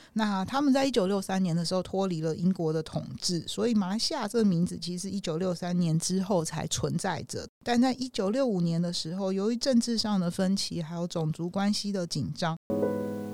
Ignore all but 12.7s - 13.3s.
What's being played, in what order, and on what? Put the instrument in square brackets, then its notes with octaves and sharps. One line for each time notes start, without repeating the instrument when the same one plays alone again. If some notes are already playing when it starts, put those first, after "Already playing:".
Already playing: [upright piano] G#2 E3 G#3 B3 C#5
B4